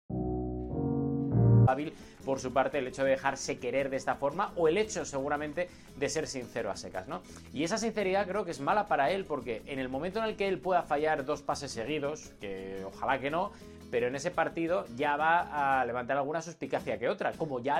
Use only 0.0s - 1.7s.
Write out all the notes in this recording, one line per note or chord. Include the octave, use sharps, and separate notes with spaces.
B1 B2 F#3
E2 C#3 E3 A#3
A#1 A#2 G3 A#3